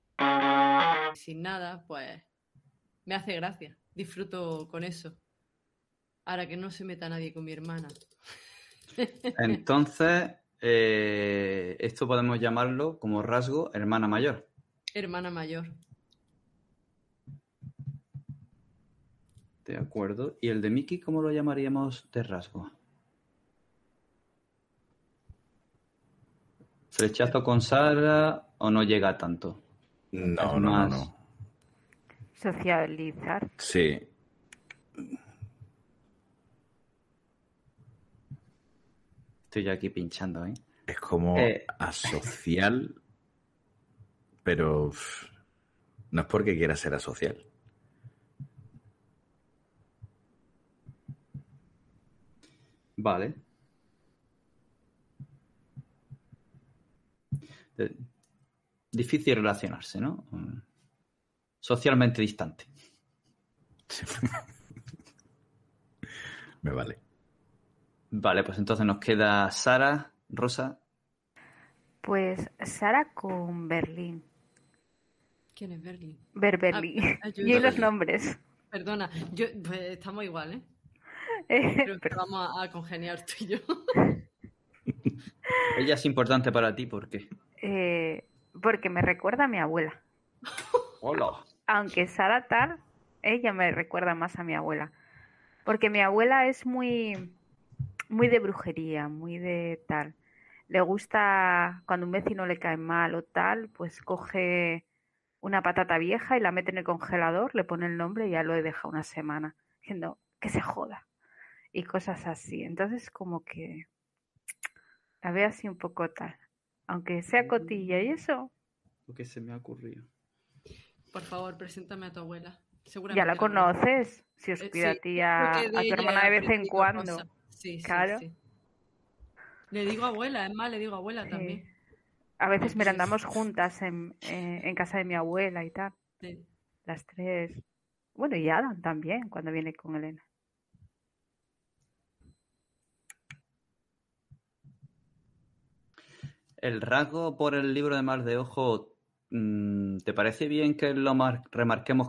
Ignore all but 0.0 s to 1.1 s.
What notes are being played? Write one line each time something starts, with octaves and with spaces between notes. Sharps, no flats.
C#3
C#3
E3
D#3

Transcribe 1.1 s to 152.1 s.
sin nada, pues me hace gracia. Disfruto con eso. Ahora que no se meta nadie con mi hermana. Entonces, eh, esto podemos llamarlo como rasgo hermana mayor. Hermana mayor. De acuerdo. ¿Y el de Mickey cómo lo llamaríamos de rasgo? ¿Flechazo con Sara o no llega tanto? No, no, no. Socializar. Sí. Estoy aquí pinchando, ¿eh? Es como Eh. asocial, pero no es porque quiera ser asocial. Vale. De- Difícil relacionarse, ¿no? Mm. Socialmente distante. Me vale. Vale, pues entonces nos queda Sara, Rosa. Pues Sara con Berlín. ¿Quién es Berlín? Ver Berlín. Ah, yo- y los nombres. Perdona, yo, pues, estamos igual, ¿eh? Eh, Creo que vamos a, a congeniar tú y yo. Ella es importante para ti, ¿por qué? eh, porque me recuerda a mi abuela. Hola. Aunque Sara tal, ella me recuerda más a mi abuela. Porque mi abuela es muy, muy de brujería, muy de tal. Le gusta, cuando un vecino le cae mal o tal, pues coge una patata vieja y la mete en el congelador, le pone el nombre y ya lo he dejado una semana. Diciendo, que se joda. Y cosas así. Entonces, como que la veo así un poco tal. Aunque sea cotilla y eso, Lo que se me ha ocurrido. Por favor, preséntame a tu abuela. Seguramente ya la conoces. Si os Eh, pide a ti a, a tu hermana he de vez en cuando. Sí, sí, Claro. sí. Le digo abuela, es más, le digo abuela Sí. también. A veces merendamos sí. juntas en, eh, en casa de mi abuela y tal. Sí. Las tres. Bueno, y Adam también, cuando viene con Elena. El rasgo por el libro de Mar de Ojo, mm, ¿te parece bien que lo mar- remarquemos